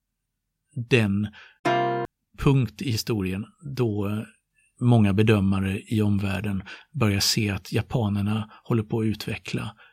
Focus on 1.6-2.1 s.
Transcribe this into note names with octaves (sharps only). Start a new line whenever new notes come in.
C3 G3 A#3 F4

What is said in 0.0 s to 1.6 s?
den